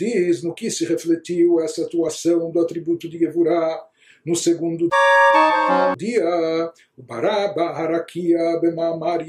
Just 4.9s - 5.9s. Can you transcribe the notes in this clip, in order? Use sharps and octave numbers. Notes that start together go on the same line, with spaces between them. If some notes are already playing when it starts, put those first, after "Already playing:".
C#5 A#5 D6
D#4 A5 C#6
C5
F#3 C#4